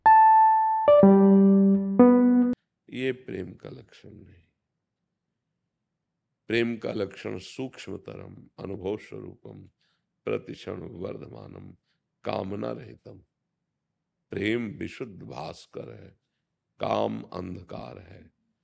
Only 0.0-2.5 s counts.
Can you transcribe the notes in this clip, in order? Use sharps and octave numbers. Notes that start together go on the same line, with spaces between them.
A5
D5
G3
B3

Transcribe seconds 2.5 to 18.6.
ये प्रेम का लक्षण नहीं। प्रेम का लक्षण सूक्ष्मतरम, अनुभव स्वरूपम, प्रतिक्षण वर्धमानम। कामना रहितम। प्रेम विशुद्ध भास्कर है, काम अंधकार है।